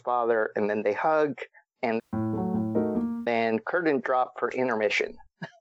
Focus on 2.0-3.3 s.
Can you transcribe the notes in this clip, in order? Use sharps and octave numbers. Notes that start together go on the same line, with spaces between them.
A2
F#3 A3
A2
A3 D#4 F#4 A#4
A#3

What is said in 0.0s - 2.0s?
father, and then they hug, and